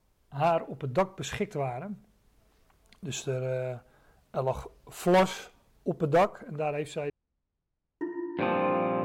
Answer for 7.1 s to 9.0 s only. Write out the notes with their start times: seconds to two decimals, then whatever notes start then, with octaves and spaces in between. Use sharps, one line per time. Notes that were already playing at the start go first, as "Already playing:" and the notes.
8.01 E4 F4
8.39 G2 A#2 F3 C4 C5